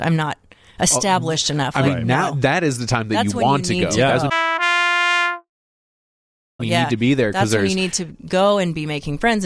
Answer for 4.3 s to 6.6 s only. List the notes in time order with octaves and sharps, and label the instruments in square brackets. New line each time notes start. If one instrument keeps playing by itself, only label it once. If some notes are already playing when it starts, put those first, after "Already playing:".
Already playing: [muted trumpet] E4
F4